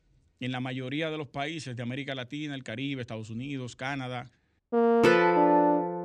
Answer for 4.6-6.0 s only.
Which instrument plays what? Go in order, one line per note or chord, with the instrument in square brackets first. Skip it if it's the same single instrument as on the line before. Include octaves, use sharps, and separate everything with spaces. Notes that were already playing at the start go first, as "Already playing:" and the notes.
[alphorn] A#3
[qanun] F3 A4 B4
[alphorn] D4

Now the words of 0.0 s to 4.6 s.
en la mayoría de los países de América Latina, el Caribe, Estados Unidos, Canadá,